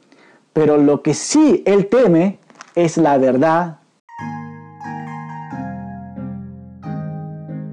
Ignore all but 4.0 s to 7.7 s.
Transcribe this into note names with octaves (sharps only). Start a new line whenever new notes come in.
A#5
G#2 D#3 A#3 G#5 C6
G#5
G#2 D#3 A#3 G5 A#5
A#5
G#5 C6
G5 A#5
F2 C3 G3 C4 F5 G#5
F2 C3 G3 C4
G2 D#3 G#3 C4 D#5 G5
D#3 G#3 C4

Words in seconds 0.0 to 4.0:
Pero lo que sí él teme es la verdad